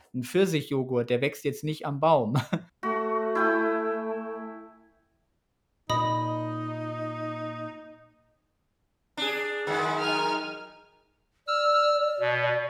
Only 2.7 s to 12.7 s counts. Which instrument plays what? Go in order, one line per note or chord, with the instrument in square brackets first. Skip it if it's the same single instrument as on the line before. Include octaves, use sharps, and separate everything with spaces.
[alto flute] A3 [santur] F#4
[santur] E4 G5 G#5
[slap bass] A#2 [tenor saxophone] D#4 [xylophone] D#5 B5 D#6
[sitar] D4 G#4
[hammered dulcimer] F#2 [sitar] D#3 G#3 [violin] E4 F#5
[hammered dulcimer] D#4 A#4 [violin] G#5 F6
[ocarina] D5 [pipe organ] E6 F6
[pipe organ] B2